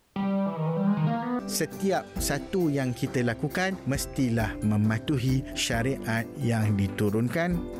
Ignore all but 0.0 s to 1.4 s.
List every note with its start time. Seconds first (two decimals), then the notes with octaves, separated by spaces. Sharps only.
0.16 G3
0.46 E3
0.56 D#3
0.66 E3
0.77 G3
0.87 G#3
0.97 D#3
1.07 A#3
1.22 B3